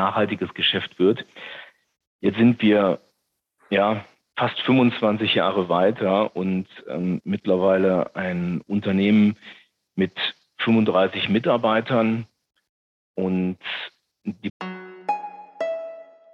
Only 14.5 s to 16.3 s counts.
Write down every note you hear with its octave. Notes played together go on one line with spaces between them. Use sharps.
F#3
G#5
E5